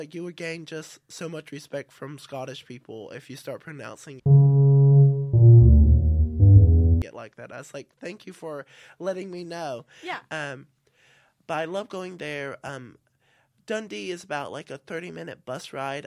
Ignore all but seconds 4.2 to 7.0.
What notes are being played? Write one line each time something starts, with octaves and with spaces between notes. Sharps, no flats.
C#3
A#2
D2
D#2
G2
E2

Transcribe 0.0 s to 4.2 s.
like, "You would gain just so much respect from Scottish people if you start pronouncing